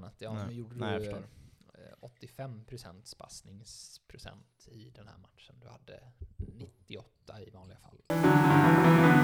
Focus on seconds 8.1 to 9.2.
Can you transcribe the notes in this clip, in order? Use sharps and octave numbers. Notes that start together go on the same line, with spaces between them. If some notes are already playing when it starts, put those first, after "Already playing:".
Already playing: E3 D4
D3 F#3
D3
G2
E3
F#3
E3
E3
D3 B3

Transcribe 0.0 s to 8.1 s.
Att ja, Nej. nu gjorde Nej, du förstår. Eh, 85% passningsprocent i den här matchen. Du hade 98 i vanliga fall.